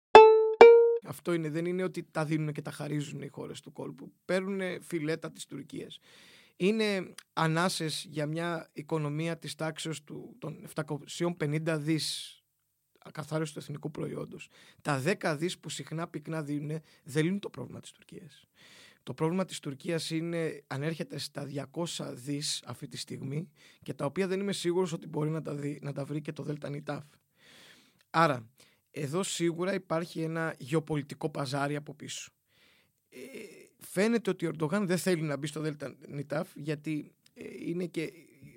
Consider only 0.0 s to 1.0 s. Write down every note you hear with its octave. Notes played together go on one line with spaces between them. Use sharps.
A4
A#4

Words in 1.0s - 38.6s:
Αυτό είναι, δεν είναι ότι τα δίνουν και τα χαρίζουν οι χώρες του κόλπου. Παίρνουν φιλέτα της Τουρκίας. Είναι ανάσες για μια οικονομία της τάξης του, των 750 δις ακαθάριστο του εθνικού προϊόντος. Τα 10 δις που συχνά πυκνά δίνουν δεν λύνουν το πρόβλημα της Τουρκίας. Το πρόβλημα της Τουρκίας είναι, ανέρχεται στα 200 δις αυτή τη στιγμή και τα οποία δεν είμαι σίγουρος ότι μπορεί να τα, δει, να τα βρει και το ΔΝΤ. Άρα, εδώ σίγουρα υπάρχει ένα γεωπολιτικό παζάρι από πίσω. Ε, φαίνεται ότι ο Ερντογάν δεν θέλει να μπει στο ΔΝΤ γιατί ε, είναι και